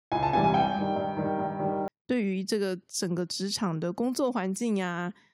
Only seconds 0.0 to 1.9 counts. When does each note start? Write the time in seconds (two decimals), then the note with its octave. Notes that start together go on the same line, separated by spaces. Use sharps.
0.12 C#2 G#5
0.23 A5
0.33 C3 E3 G3 G#5
0.44 G#5
0.54 G2 G5
0.75 D#3 G3
0.96 G2
1.17 D#3 G3
1.39 G2
1.59 D#3 G3